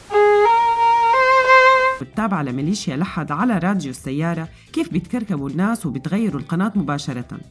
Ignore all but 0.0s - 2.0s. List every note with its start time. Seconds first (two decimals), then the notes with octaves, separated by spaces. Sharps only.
0.11 G#4
0.45 A#4
0.78 A#4
1.13 C5
1.47 C5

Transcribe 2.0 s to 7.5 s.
التابعة لميليشيا لحد على راديو السيارة كيف بيتكركبوا الناس وبيتغيروا القناة مباشرة.